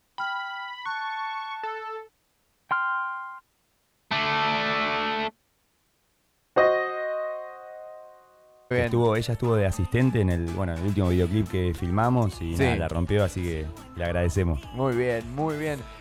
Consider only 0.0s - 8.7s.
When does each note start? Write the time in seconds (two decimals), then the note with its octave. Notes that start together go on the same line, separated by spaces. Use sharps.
0.18 G5 B5 F6 F#7
0.86 A5 C#6 F#6
1.63 A4
2.71 G5 C6 F6
4.11 A3 D4
6.56 F#4 C5 D#5